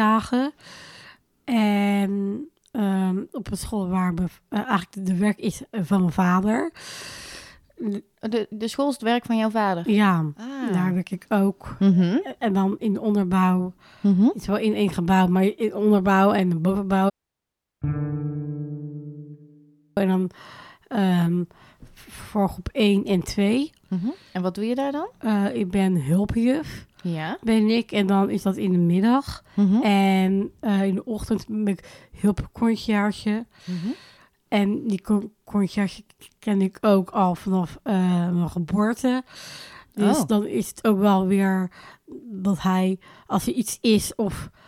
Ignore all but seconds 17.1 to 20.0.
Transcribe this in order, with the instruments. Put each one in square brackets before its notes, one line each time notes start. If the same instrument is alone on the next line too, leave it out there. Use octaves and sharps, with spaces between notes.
[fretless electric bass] D3 D#3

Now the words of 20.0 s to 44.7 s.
En dan ehm, voor groep 1 en 2. Mhm. En wat doe je daar dan? Eh, ik ben hulpjuf, Ja. ben ik. En dan is dat in de middag. Mhm. En eh, in de ochtend ben ik hulpconciërge. En die con- conciërge ken ik ook al vanaf eh, mijn geboorte. Dus Oh. dan is het ook wel weer dat hij, als er iets is of